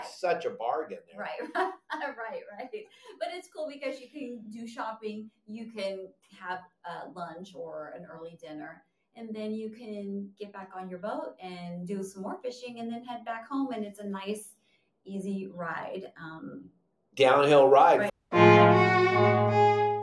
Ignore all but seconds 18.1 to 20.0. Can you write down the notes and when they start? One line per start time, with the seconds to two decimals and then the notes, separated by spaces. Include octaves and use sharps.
18.32 A2 F3 G#3 F4
18.71 F#4
19.10 A2 G#3
19.49 G#4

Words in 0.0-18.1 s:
it's such a bargain there Right, right, right. But it's cool because you can do shopping, you can have uh, lunch or an early dinner, and then you can get back on your boat and do some more fishing and then head back home. And it's a nice, easy ride. Um, downhill ride Right.